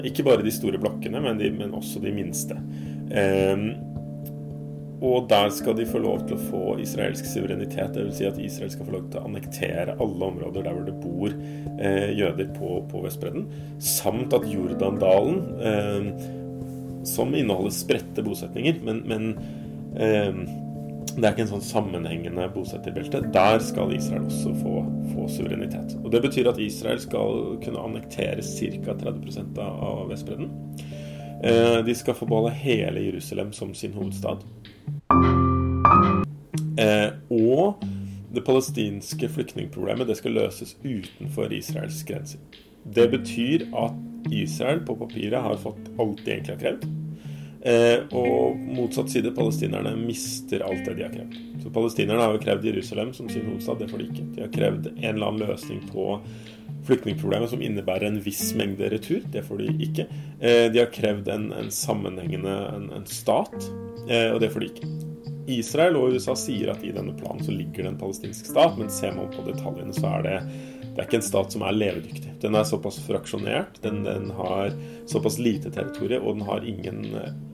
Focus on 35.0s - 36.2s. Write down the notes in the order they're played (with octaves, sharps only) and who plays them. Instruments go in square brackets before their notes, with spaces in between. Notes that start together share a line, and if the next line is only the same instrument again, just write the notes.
[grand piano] F2 C3 F3 D6
D6
G2 F3 D#6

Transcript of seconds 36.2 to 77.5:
Eh, og det palestinske flyktningproblemet det skal løses utenfor Israels grenser. Det betyr at Israel på papiret har fått alt de egentlig har krevd. Eh, og motsatt side, palestinerne mister alt det de har krevd. Så Palestinerne har jo krevd Jerusalem som sin hovedstad, det får de ikke. De har krevd en eller annen løsning på flyktningproblemet som innebærer en viss mengde retur. Det får de ikke. Eh, de har krevd en, en sammenhengende en, en stat, eh, og det får de ikke. Israel og USA sier at i denne planen så ligger det en palestinsk stat, men ser man på detaljene, så er det, det er ikke en stat som er levedyktig. Den er såpass fraksjonert, den, den har såpass lite territorium, og den har ingen